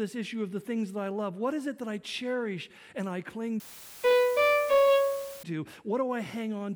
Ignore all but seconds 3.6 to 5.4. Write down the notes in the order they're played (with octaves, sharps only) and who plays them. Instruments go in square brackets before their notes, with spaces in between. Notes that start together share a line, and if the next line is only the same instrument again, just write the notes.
[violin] B4
D5
C#5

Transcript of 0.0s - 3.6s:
this issue of the things that I love, what is it that I cherish and I cling